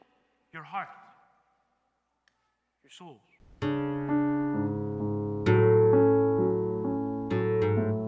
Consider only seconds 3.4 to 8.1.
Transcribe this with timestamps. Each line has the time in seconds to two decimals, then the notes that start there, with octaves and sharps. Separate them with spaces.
3.62 C#3 D4
4.09 D4
4.54 G#2
5.00 G#2
5.46 A2 F#3
5.93 C#4
6.38 F#3
6.84 C#4
7.31 A2 F#3
7.62 G#2
7.77 A2